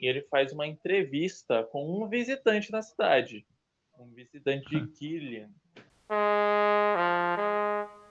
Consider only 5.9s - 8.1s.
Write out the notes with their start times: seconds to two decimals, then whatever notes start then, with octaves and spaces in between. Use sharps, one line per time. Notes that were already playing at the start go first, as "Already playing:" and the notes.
6.11 G#3
6.96 F3
7.37 G#3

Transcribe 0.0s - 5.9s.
Ele faz uma entrevista com um visitante na cidade. Um visitante de Killian.